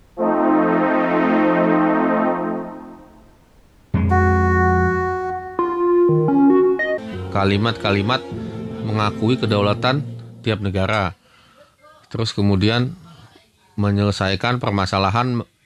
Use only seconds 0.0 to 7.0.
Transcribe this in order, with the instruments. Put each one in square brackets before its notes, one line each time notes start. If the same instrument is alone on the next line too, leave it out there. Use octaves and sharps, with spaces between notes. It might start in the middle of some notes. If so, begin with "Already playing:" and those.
[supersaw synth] F3 A3 C4 D#4
[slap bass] F2 G#3
[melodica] F#4
[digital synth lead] F4
D#3
C#4
F#4
D#5